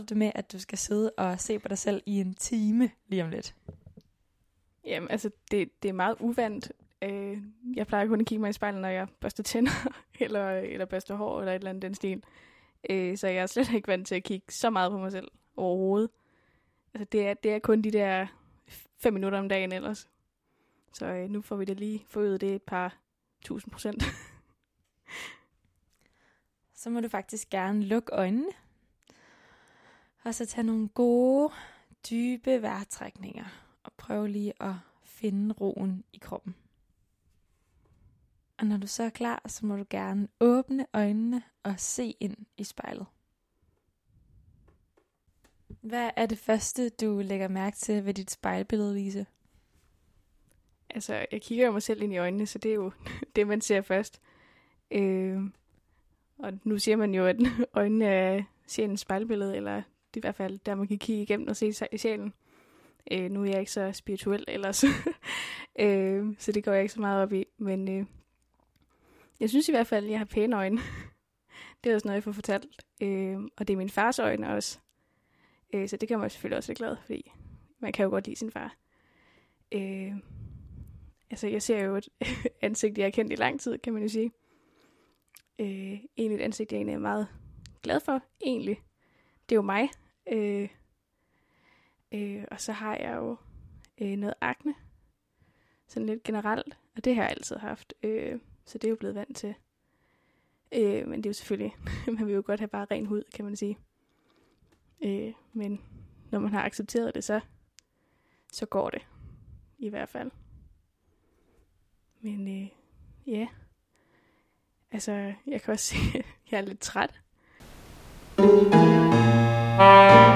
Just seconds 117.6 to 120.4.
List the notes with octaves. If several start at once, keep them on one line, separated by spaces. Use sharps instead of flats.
G3 G#3
E3 A#3 G#5
A#2
G3
A#1 A#3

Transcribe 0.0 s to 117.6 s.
det med, at du skal sidde og se på dig selv i en time lige om lidt? Jamen, altså, det, det er meget uvandt. Øh, jeg plejer kun at kigge mig i spejlet, når jeg børster tænder, eller, eller børster hår, eller et eller andet den stil. Øh, så jeg er slet ikke vant til at kigge så meget på mig selv overhovedet. Altså, det er, det er kun de der fem minutter om dagen ellers. Så øh, nu får vi det lige forøget det et par tusind procent. Så må du faktisk gerne lukke øjnene. Og så tage nogle gode, dybe vejrtrækninger. Og prøv lige at finde roen i kroppen. Og når du så er klar, så må du gerne åbne øjnene og se ind i spejlet. Hvad er det første, du lægger mærke til ved dit spejlbillede, Lise? Altså, jeg kigger jo mig selv ind i øjnene, så det er jo det, man ser først. Øh, og nu siger man jo, at øjnene er sjælens spejlbillede, eller det er i hvert fald der, man kan kigge igennem og se sig i sjælen. Øh, nu er jeg ikke så spirituel ellers, øh, så det går jeg ikke så meget op i. Men øh, jeg synes i hvert fald, at jeg har pæne øjne. det er også noget, jeg får fortalt. Øh, og det er min fars øjne også. Øh, så det kan man selvfølgelig også være glad, fordi man kan jo godt lide sin far. Øh, altså, jeg ser jo et ansigt, jeg har kendt i lang tid, kan man jo sige. Øh, egentlig et ansigt, jeg egentlig er meget glad for, egentlig. Det er jo mig. Øh, øh, og så har jeg jo øh, noget akne, sådan lidt generelt, og det har jeg altid haft, øh, så det er jo blevet vant til. Øh, men det er jo selvfølgelig, man vil jo godt have bare ren hud, kan man sige. Øh, men når man har accepteret det, så, så går det i hvert fald. Men øh, ja, altså jeg kan også sige, at jeg er lidt træt.